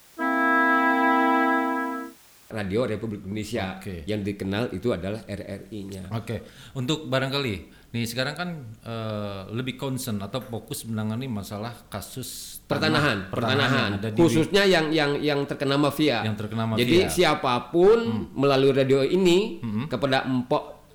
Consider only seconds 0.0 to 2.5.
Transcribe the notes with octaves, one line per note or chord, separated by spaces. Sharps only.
A#3 C4 E4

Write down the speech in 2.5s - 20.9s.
Radio Republik Indonesia. Oke. Yang dikenal itu adalah RRI-nya. Oke, untuk barangkali nih sekarang kan eh, lebih concern atau fokus menangani masalah kasus Pertanahan, tanah- pertanahan, di- khususnya yang yang yang terkena mafia. Yang terkena mafia. Jadi siapa pun melalui radio ini kepada empok